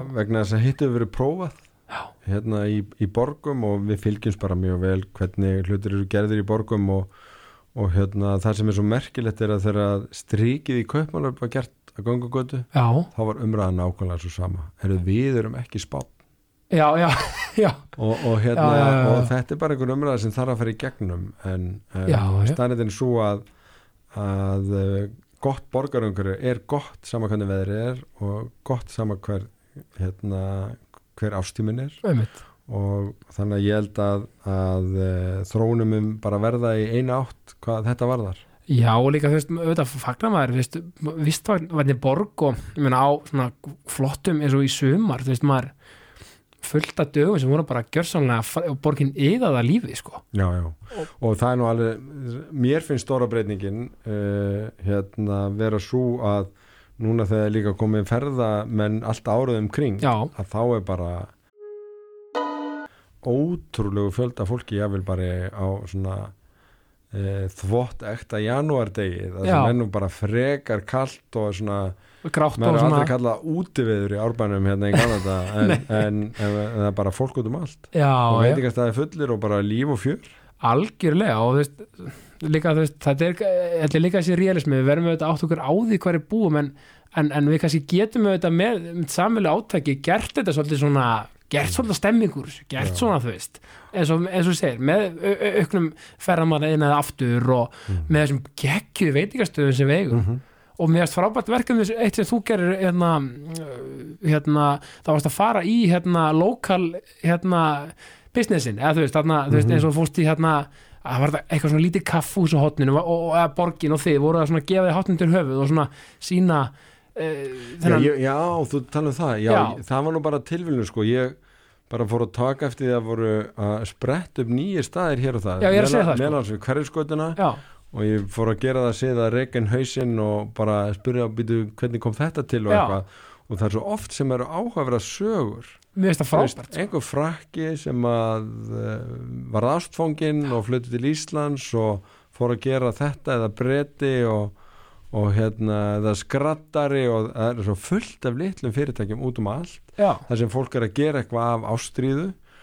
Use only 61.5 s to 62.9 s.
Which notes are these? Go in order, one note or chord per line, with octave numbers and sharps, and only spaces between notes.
G#4
D4 B4 D#5 B5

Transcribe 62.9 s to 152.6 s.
ótrúlegu fjölda fólki jáfnvel bara á svona e, þvott ekta janúardegi það sem er nú bara frekar kalt og svona, grátt maður og er aldrei svona, kallað útiviður í árbænum hérna í Kanada en, en, en, en það er bara fólk út um allt. Já, og veitingastæði fullir og bara líf og fjör. Algjörlega og þú veist, líka, þú veist, þetta er, þetta er líka þessi realismi, við verðum auðvitað átt okkur á því hver er búum, en, en, við kannski getum auðvitað með, með samilu átæki gert þetta svolítið svona gert svolítið stemmingur, gert Já. svona þú veist, eins og, þú segir með au- au- auknum ferðamanna inn eða aftur og með þessum geggjuð veitingastöðum sem við eigum. -hmm. Og mér erst frábært verkefni eitt sem þú gerir hérna, hérna þá varst að fara í hérna lokal hérna businessin, eða þú veist, þarna, þú veist Mhm. eins og fórst í hérna að var þetta eitthvað svona lítið kaffús á hotninu og, og eða borgin og þið voru að svona gefa þið hotninu til höfuð og svona sína uh, já, þennan, ég, já, þú tala um það já, Já. það var nú bara tilvílun sko ég bara fór að taka eftir því að voru að spretta upp nýjir staðir hér og það Já, sko. meðan við hverjusgötuna já, og ég fór að gera það síðan að reyka hausinn og bara spyrja býtu hvernig kom þetta til? og eitthvað. Og það er svo oft sem eru áhafra sögur. Mér finnst það frábært. einhver frakki sem að uh, var ástfóngin og flutti til Íslands og fór að gera þetta eða bretti og, og hérna eða skrattari og það er svo fullt af litlum fyrirtækjum út um allt. Já, þar sem fólk er að gera eitthvað af ástríðu